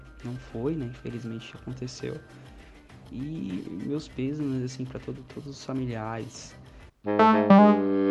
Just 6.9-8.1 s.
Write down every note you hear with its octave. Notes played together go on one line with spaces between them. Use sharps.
G#2
A3
G#2
G3
G2 G#3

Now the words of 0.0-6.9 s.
não foi, né? Infelizmente aconteceu. E meus pesos, assim, para todo, todos os familiares,